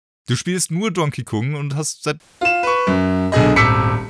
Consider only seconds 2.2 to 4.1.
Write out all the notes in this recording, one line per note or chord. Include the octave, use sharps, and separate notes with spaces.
F4 E7
B4 C#6
F#2
B1 D3 G#4 D#5
D#1 G#1 D6 E6 B6 C#7